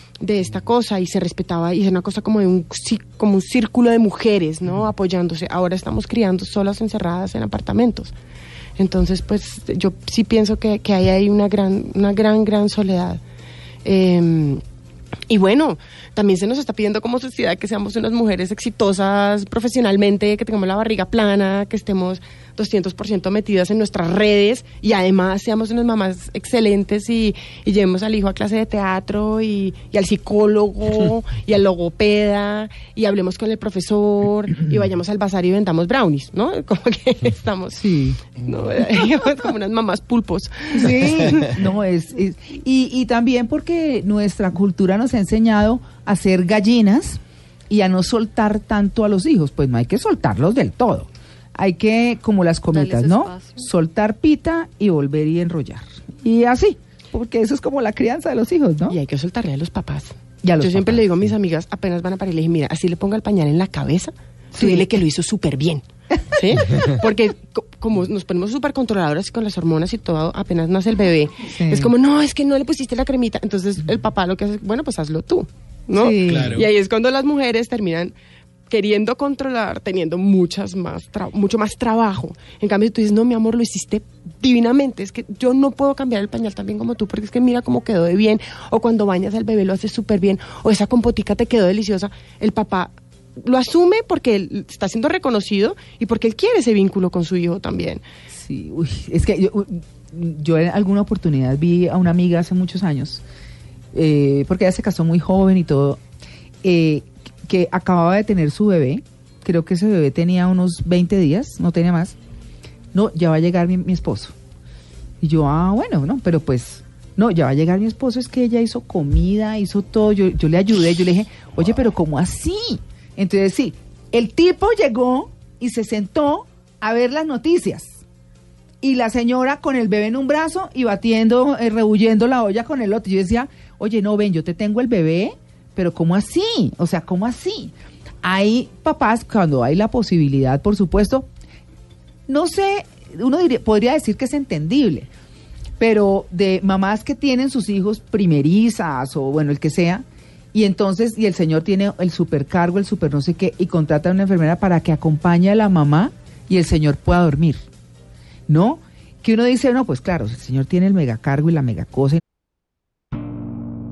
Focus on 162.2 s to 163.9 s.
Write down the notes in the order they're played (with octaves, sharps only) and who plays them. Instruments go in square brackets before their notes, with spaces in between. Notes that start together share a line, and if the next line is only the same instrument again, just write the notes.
[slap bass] F#1 A#2 A#3 D4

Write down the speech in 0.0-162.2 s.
de esta cosa y se respetaba y es una cosa como de un como un círculo de mujeres, ¿no? Apoyándose. Ahora estamos criando solas encerradas en apartamentos. Entonces, pues yo sí pienso que, que ahí hay una gran, una gran, gran soledad. Eh, y bueno, también se nos está pidiendo como sociedad que seamos unas mujeres exitosas profesionalmente, que tengamos la barriga plana, que estemos 200% metidas en nuestras redes y además seamos unas mamás excelentes y, y llevemos al hijo a clase de teatro y, y al psicólogo y al logopeda y hablemos con el profesor y vayamos al bazar y vendamos brownies, ¿no? Como que estamos Sí. ¿no? como unas mamás pulpos. Sí, no es, es- y, y también porque nuestra cultura nos ha enseñado a ser gallinas y a no soltar tanto a los hijos, pues no hay que soltarlos del todo. Hay que, como las cometas, ¿no? espacio. Soltar pita y volver y enrollar. Y así, porque eso es como la crianza de los hijos, ¿no? Y hay que soltarle a los papás. Y a los Yo siempre le digo a mis amigas, apenas van a parir, le dije, mira, así le ponga el pañal en la cabeza, tú Sí. dile que lo hizo súper bien. ¿Sí? Porque co- como nos ponemos súper controladoras con las hormonas y todo, apenas nace el bebé, Sí. es como, no, es que no le pusiste la cremita. Entonces el papá lo que hace, bueno, pues hazlo tú. ¿no? Sí. Claro. Y ahí es cuando las mujeres terminan queriendo controlar, teniendo muchas más mucho más trabajo. En cambio, tú dices, no, mi amor, lo hiciste divinamente. Es que yo no puedo cambiar el pañal tan bien como tú, porque es que mira cómo quedó de bien. O cuando bañas al bebé lo haces súper bien. O esa compotica te quedó deliciosa. El papá lo asume porque él está siendo reconocido y porque él quiere ese vínculo con su hijo también. Sí, uy, es que yo, yo en alguna oportunidad vi a una amiga hace muchos años, eh, porque ella se casó muy joven y todo, eh, que acababa de tener su bebé, creo que ese bebé tenía unos 20 días, no tenía más. No, ya va a llegar mi, esposo. Y yo, ah, bueno, no, pero pues, no, ya va a llegar mi esposo, es que ella hizo comida, hizo todo, yo, yo le ayudé, yo le dije, oye, pero ¿cómo así? Entonces sí, el tipo llegó y se sentó a ver las noticias. y la señora con el bebé en un brazo y batiendo, eh, rehuyendo la olla con el otro. Yo decía, oye, no, ven, yo te tengo el bebé, pero ¿cómo así? O sea, ¿cómo así? Hay papás, cuando hay la posibilidad, por supuesto, no sé, uno diría- podría decir que es entendible, pero de mamás que tienen sus hijos primerizas o bueno, el que sea, y entonces, y el señor tiene el supercargo, el super no sé qué, y contrata a una enfermera para que acompañe a la mamá y el señor pueda dormir. ¿No? Que uno dice, no, pues claro, el señor tiene el megacargo y la megacosa y